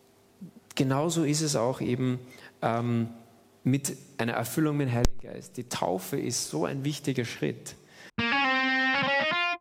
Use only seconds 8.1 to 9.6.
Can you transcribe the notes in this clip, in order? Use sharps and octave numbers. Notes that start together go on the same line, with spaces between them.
A#3
C#4
C4
C#4
C4
C#4
D#4
F4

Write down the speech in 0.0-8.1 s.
genauso ist es auch eben ähm, mit einer Erfüllung mit dem Heiligen Geist. Die Taufe ist so ein wichtiger Schritt